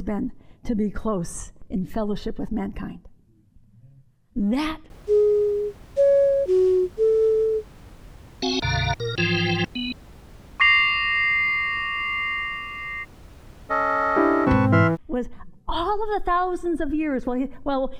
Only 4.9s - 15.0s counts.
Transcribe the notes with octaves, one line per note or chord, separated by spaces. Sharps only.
G#4
C#5
F#4
A4
C4 F#4 F5 F#5 G#5
B1 F#2 B2 D3 F5 A#5
A#2 A#4
G#2 E3 F3 F4 G5
B3
C#6 D6 A#6 C7 F7
C#4 A4 D#5
D4 E4 G4
E1 G#2 C4 B4 A5 C#6
E3 E5 C6 F6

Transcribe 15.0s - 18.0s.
was all of the thousands of years while he, while